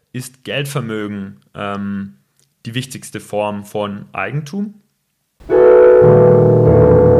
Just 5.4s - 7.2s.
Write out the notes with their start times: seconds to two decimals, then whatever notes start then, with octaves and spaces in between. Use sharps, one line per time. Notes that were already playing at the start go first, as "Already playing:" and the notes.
5.49 E4 F#4 G#4 A4 B4 G#5
6.00 A#2 D#3 G3 A3
6.65 E1 E2 A2 A3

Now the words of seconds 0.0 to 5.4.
ist Geldvermögen ähm, die wichtigste Form von Eigentum.